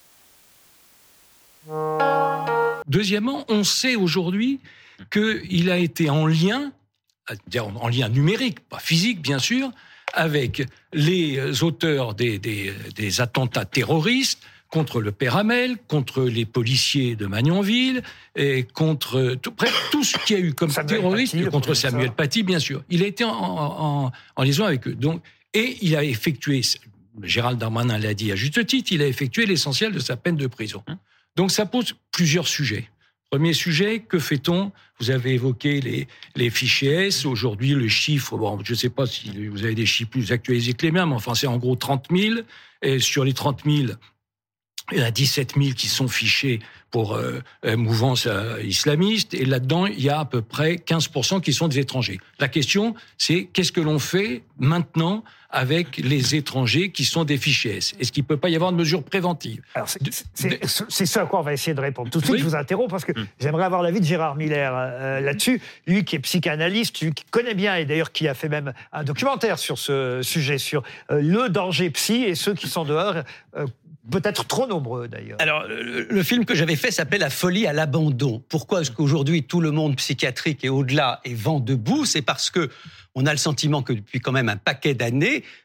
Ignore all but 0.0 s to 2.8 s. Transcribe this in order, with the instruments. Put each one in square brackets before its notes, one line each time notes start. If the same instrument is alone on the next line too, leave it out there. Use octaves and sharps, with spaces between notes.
[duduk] D#3
[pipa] C#4
[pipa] A#3 [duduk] A#4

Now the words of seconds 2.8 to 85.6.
Deuxièmement, on sait aujourd'hui qu'il a été en lien, en lien numérique, pas physique bien sûr, avec les auteurs des attentats terroristes contre le père Hamel, contre les policiers de Magnanville, et contre tout, tout ce qu'il y a eu comme terroriste, Paty, contre. Samuel Paty, bien sûr. Il a été en, en, en liaison avec eux. Donc, et il a effectué, Gérald Darmanin l'a dit à juste titre, il a effectué l'essentiel de sa peine de prison. Donc ça pose plusieurs sujets. Premier sujet, que fait-on? Vous avez évoqué les, les fichiers S. Aujourd'hui, le chiffre, bon, je ne sais pas si vous avez des chiffres plus actualisés que les miens, mais enfin, c'est en gros 30 000. Et sur les 30 000, il y en a 17 000 qui sont fichés pour euh, euh, mouvance euh, islamiste, et là-dedans, il y a à peu près 15 qui sont des étrangers. La question, c'est qu'est-ce que l'on fait maintenant avec les étrangers qui sont des fichiers S? Est-ce qu'il peut pas y avoir de mesures préventives Alors, c'est- c'est c'est ce à quoi on va essayer de répondre. Tout de suite, Oui. je vous interromps parce que j'aimerais avoir l'avis de Gérard Miller euh, là-dessus. Lui qui est psychanalyste, lui qui connaît bien et d'ailleurs qui a fait même un documentaire sur ce sujet, sur euh, le danger psy et ceux qui sont dehors, euh, peut-être trop nombreux d'ailleurs. Alors, le, film que j'avais fait s'appelait La folie à l'abandon. Pourquoi est-ce qu'aujourd'hui tout le monde psychiatrique et au-delà est vent debout? C'est parce que on a le sentiment que depuis quand même un paquet d'années,